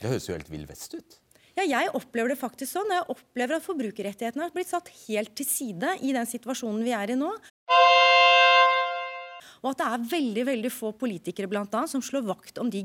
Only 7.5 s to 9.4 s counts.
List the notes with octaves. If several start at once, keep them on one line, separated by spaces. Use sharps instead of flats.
C5 F5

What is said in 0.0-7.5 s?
Det høres jo helt vill vest ut. Ja, jeg opplever det faktisk sånn. Jeg opplever at forbrukerrettighetene har blitt satt helt til side i den situasjonen vi er i nå.